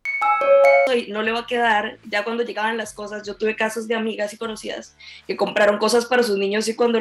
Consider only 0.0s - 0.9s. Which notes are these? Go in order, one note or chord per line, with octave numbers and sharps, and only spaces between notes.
C#7
G#5 E6
C#5
F5 C#7